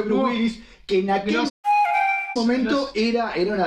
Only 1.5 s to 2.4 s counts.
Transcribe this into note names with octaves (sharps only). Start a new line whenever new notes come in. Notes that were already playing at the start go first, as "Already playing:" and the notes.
G#5
F5
G5